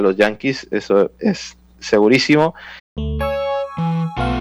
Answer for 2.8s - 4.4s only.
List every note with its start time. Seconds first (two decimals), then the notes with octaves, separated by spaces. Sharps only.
2.97 D2 A3
3.21 C#5 G#5 C#6 E6
3.78 E3
4.17 B1 A3 B3 F4 F5 F#5